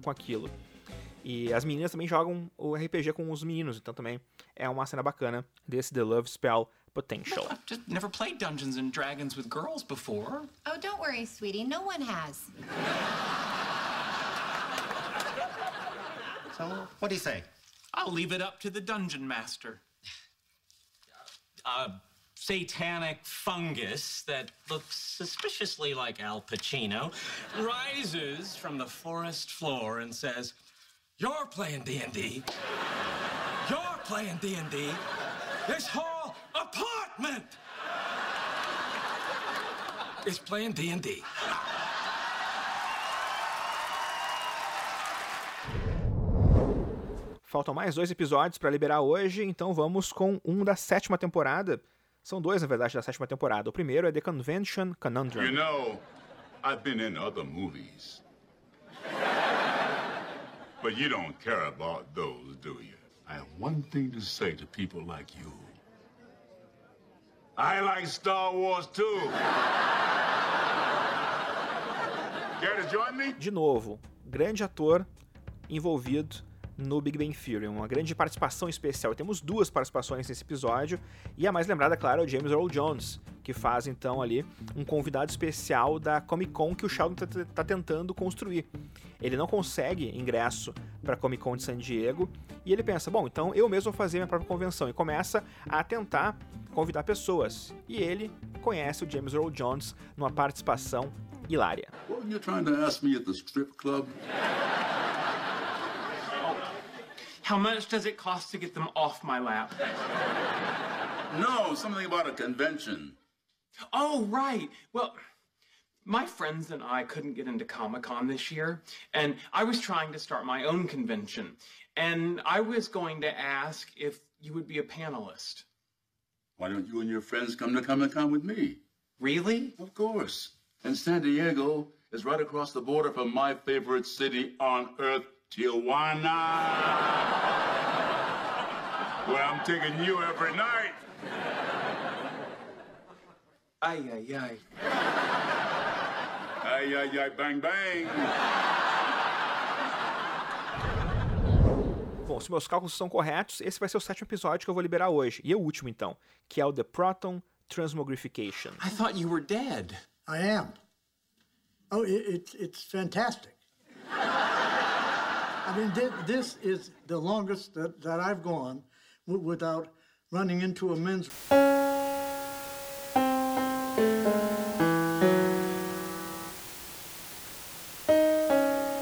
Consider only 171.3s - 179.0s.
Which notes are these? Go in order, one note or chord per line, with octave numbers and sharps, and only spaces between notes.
C#4
C4
C4
A3
G#3
E3
F#3
D#4
C#4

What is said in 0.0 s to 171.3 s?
com aquilo. E as meninas também jogam o RPG com os meninos, então também é uma cena bacana desse The Love Spell Potential. I've just never played Dungeons and Dragons with girls before. Oh, don't worry, sweetie. No one has. So, what do you say? I'll leave it up to the dungeon master. A satanic fungus that looks suspiciously like Al Pacino rises from the forest floor and says, "You're playing D&D. You're playing D&D. This whole apartment is playing D&D." Faltam mais dois episódios para liberar hoje, então vamos com um da sétima temporada. São dois, na verdade, da sétima temporada. O primeiro é The Convention Conundrum. You know, I've been in other movies. but you don't care about those, do you? I have one thing to say to people like you. I like Star Wars too. Care to join me? De novo, grande ator envolvido no Big Bang Theory, uma grande participação especial. Temos duas participações nesse episódio, e a mais lembrada, claro, é o James Earl Jones, que faz então ali um convidado especial da Comic Con que o Sheldon tá, tá tentando construir. Ele não consegue ingresso para Comic Con de San Diego e ele pensa: bom, então eu mesmo vou fazer minha própria convenção e começa a tentar convidar pessoas. E ele conhece o James Earl Jones numa participação hilária. What you trying to ask me at the strip club? How much does it cost to get them off my lap? No, something about a convention. Oh, right. Well, my friends and I couldn't get into Comic Con this year, and I was trying to start my own convention. And I was going to ask if you would be a panelist. Why don't you and your friends come to Comic Con with me? Really? Of course. And San Diego is right across the border from my favorite city on earth, Tijuana. Where I'm taking you every night. Ay, ay, ay. Ay, ay, ay, bang, bang. Bom, se meus cálculos são corretos, esse vai ser o sétimo episódio que eu vou liberar hoje. E é o último, então, que é o The Proton Transmogrification. I thought you were dead. I am. Oh, it, it's it's fantastic. I mean, thi- this is the longest that, that I've gone without running into a men's